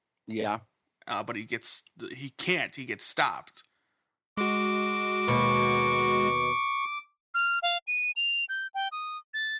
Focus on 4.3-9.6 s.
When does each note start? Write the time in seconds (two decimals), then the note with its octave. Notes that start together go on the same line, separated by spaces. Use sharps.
4.37 G#3 F#4 D6
5.28 D#2 B2 C#6
7.34 F6
7.63 F5
7.87 D#7
8.16 F7
8.49 G6
8.74 G5
8.92 D#6
9.34 A6